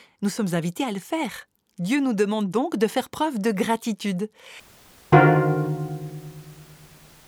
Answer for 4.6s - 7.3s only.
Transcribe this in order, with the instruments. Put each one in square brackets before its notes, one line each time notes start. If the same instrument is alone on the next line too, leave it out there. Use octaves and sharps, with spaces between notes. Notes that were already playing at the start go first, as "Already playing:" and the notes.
[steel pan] D3 D#3 F4 F#4 A#4 C5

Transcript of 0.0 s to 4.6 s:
nous sommes invités à le faire. Dieu nous demande donc de faire preuve de gratitude.